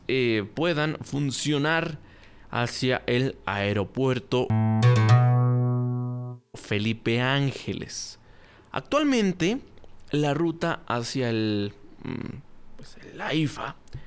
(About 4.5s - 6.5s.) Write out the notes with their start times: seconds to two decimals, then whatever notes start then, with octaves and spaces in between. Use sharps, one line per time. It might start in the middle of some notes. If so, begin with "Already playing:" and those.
Already playing: A2
4.83 B2
4.96 A2
5.09 B2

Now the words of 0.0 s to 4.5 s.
eh, puedan funcionar hacia el aeropuerto